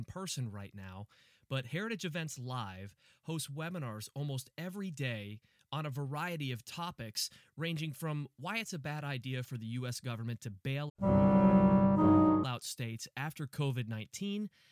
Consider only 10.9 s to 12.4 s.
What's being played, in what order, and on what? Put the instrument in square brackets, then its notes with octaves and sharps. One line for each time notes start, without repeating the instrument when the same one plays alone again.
[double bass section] G1 C2 F#3 [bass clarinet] G3
[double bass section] G2 F#3 G#3 [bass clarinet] D#4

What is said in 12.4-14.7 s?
out states after COVID 19